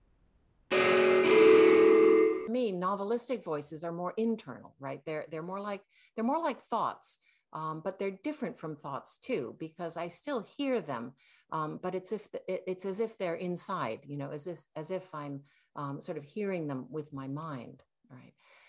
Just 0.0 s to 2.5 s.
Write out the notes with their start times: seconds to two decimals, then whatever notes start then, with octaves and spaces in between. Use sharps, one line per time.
0.72 F#4 G#4 C#5 D5
1.24 E4 F#4 G#4 A4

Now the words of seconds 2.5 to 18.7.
me, novelistic voices are more internal, right? They're they're more like they're more like thoughts um, but they're different from thoughts too because I still hear them, um, but it's if the, it, it's as if they're inside, you know, as if as if I'm um, sort of hearing them with my mind, right?